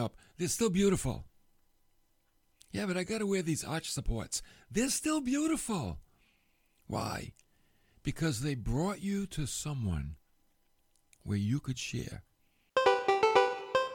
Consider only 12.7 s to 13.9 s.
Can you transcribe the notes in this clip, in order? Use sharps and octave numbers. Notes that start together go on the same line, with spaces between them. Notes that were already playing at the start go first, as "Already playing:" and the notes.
C5
G4 B4
G4
A4
G4 B4
C5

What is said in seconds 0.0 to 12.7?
up. They're still beautiful. Yeah, but I got to wear these arch supports. They're still beautiful. Why? Because they brought you to someone where you could share